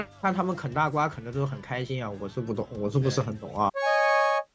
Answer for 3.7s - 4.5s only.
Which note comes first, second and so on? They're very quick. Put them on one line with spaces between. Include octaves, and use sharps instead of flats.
C#5 C#6 G#5 D#5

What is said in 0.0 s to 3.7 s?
看他们啃大瓜，啃的都很开心啊。我是不懂，我是不是很懂啊？